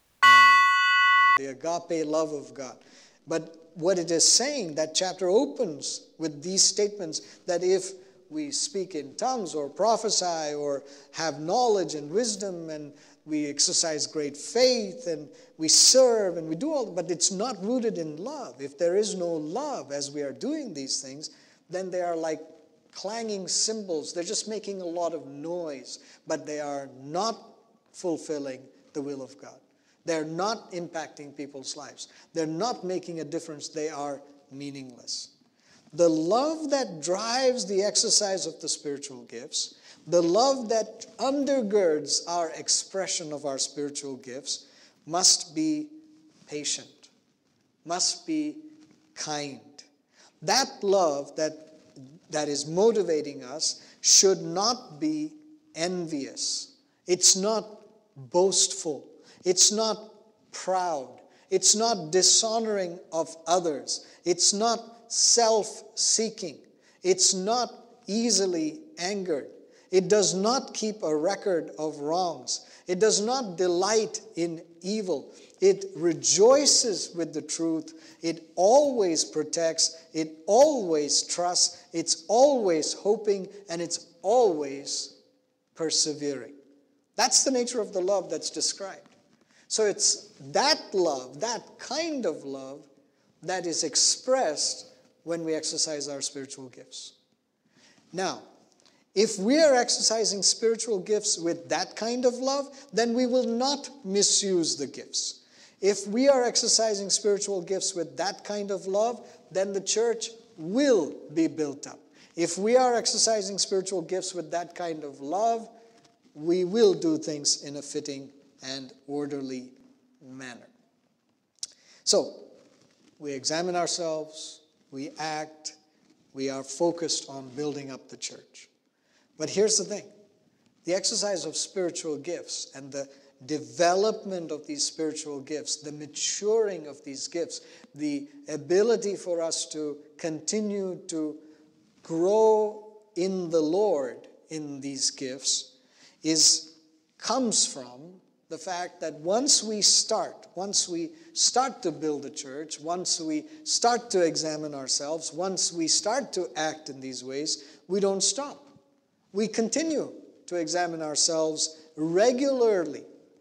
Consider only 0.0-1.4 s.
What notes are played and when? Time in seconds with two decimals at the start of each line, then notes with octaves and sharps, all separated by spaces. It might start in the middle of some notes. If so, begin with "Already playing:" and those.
0.23 C#6 F#6 B6 F#7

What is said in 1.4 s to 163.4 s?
the agape love of God. But what it is saying, that chapter opens with these statements that if we speak in tongues or prophesy or have knowledge and wisdom and we exercise great faith and we serve and we do all, but it's not rooted in love. If there is no love as we are doing these things, then they are like clanging cymbals. They're just making a lot of noise, but they are not fulfilling the will of God. They're not impacting people's lives. They're not making a difference. They are meaningless. The love that drives the exercise of the spiritual gifts, the love that undergirds our expression of our spiritual gifts, must be patient, must be kind. That love that that is motivating us should not be envious. It's not boastful. It's not proud. It's not dishonoring of others. It's not self seeking. It's not easily angered. It does not keep a record of wrongs. It does not delight in evil. It rejoices with the truth. It always protects. It always trusts. It's always hoping. And it's always persevering. That's the nature of the love that's described. So it's that love, that kind of love, that is expressed when we exercise our spiritual gifts. Now, if we are exercising spiritual gifts with that kind of love, then we will not misuse the gifts. If we are exercising spiritual gifts with that kind of love, then the church will be built up. If we are exercising spiritual gifts with that kind of love, we will do things in a fitting and orderly manner. So, we examine ourselves, we act, we are focused on building up the church. But here's the thing the exercise of spiritual gifts and the development of these spiritual gifts, the maturing of these gifts, the ability for us to continue to grow in the Lord in these gifts is comes from the fact that once we start, once we start to build a church, once we start to examine ourselves, once we start to act in these ways, we don't stop. We continue to examine ourselves regularly